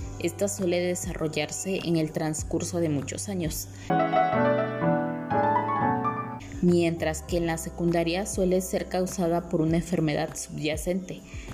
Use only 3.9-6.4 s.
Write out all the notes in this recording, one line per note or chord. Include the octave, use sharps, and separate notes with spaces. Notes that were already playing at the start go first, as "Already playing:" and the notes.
Already playing: E3 G#3 C#4 F#5
E5
F#5
E5
B2 A3 D4 E5
D5
E5
E3 B3 D4
A2 G#3 D4 G#5
A5
B5
C#6
G#5
B2 F#3 A3 C#4 A5
D6
D6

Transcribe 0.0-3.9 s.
Esta suele desarrollarse en el transcurso de muchos años,